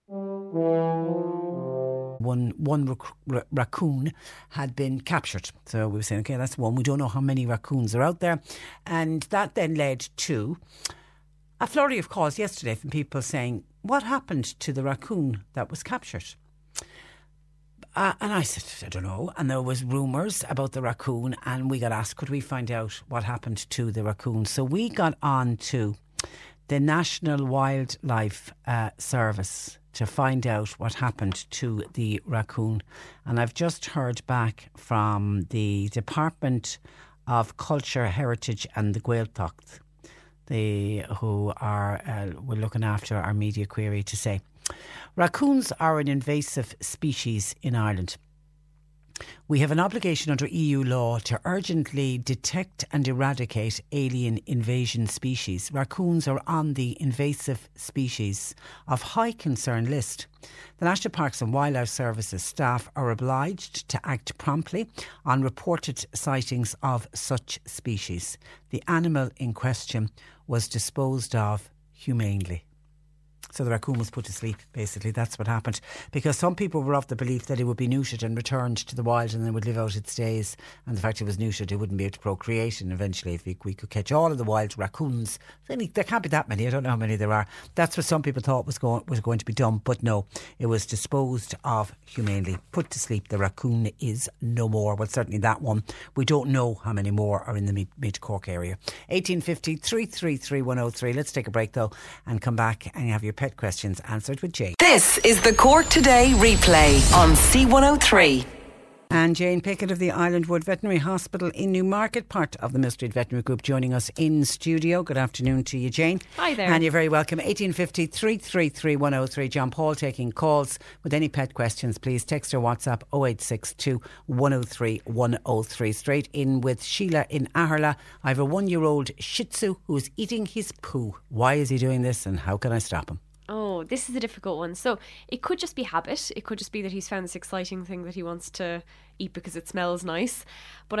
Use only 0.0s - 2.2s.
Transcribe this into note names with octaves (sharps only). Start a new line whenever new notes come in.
G3
E3
F3
C3